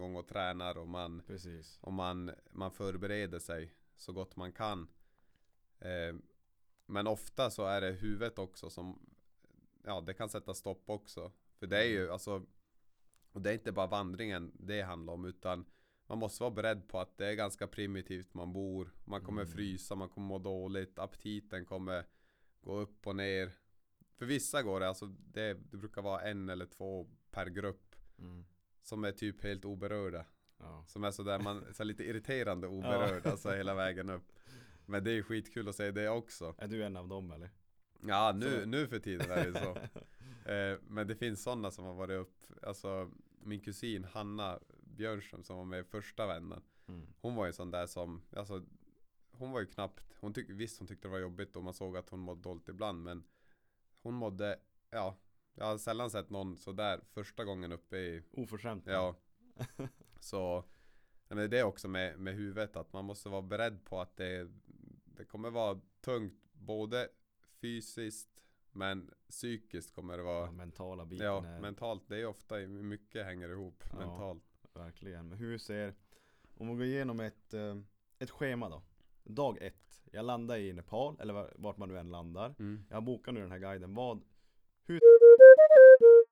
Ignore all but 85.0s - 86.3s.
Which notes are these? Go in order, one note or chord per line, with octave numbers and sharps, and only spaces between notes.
A#4
A#4
C5
D#5
D#5
C5
A#4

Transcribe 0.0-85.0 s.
igång och tränar och man Precis. och man, man förbereder sig så gott man kan. Eh, men ofta så är det huvudet också som, ja det kan sätta stopp också. För det är ju alltså, och det är inte bara vandringen det handlar om utan man måste vara beredd på att det är ganska primitivt man bor. Man kommer Mm. frysa, man kommer må dåligt, aptiten kommer gå upp och ner. För vissa går det, alltså det, det brukar vara en eller två per grupp Mm. som är typ helt oberörda. Ja. Som är sådär, man, så lite irriterande oberörd, Ja. alltså hela vägen upp. Men det är skitkul att se det också. Är du en av dem eller? Ja, nu, Så- nu för tiden är det så. eh, men det finns sådana som har varit upp, alltså min kusin Hanna Björnström som var med i första vännen. Mm. Hon var ju sån där som, alltså hon var ju knappt, hon tyck, visst hon tyckte det var jobbigt och man såg att hon mådde dåligt ibland men hon mådde, ja, jag har sällan sett någon sådär första gången uppe i Oförskämt. Ja Så men Det är också med, med huvudet att man måste vara beredd på att det, det kommer vara tungt Både fysiskt Men psykiskt kommer det Ja, vara mentala biten Ja, är mentalt Det är ofta mycket hänger ihop Ja. mentalt verkligen. Men hur ser, om vi går igenom ett, eh, ett schema då. Dag ett. Jag landar i Nepal, eller var- vart man nu än landar. mm. Jag bokar nu den här guiden. Vad, hur